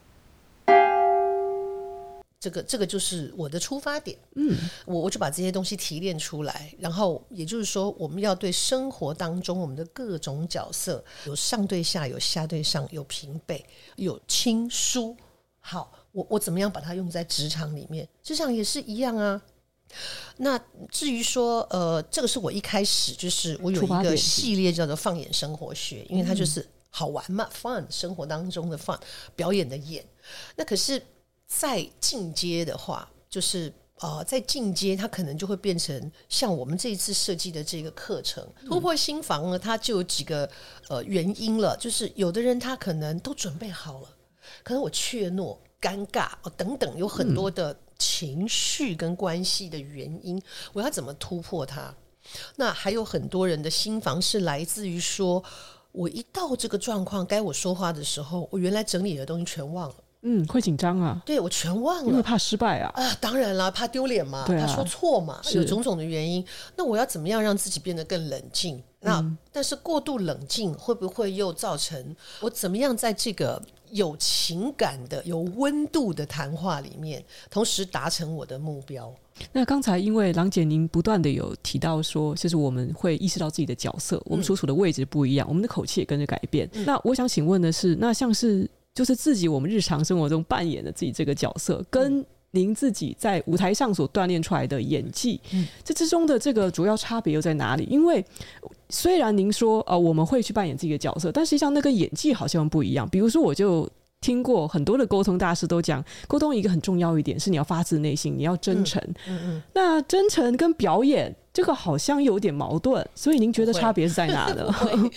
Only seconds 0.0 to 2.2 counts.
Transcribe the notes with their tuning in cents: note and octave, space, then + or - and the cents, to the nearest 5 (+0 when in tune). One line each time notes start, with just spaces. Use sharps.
G4 +0 F5 +0 G#5 +0